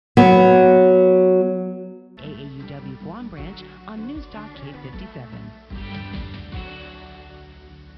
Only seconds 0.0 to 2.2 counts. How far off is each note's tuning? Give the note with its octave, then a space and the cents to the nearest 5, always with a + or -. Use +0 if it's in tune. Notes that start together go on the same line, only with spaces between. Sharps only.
F#3 +0 B3 +0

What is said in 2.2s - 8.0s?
AAUW Guam Branch on News Talk K57.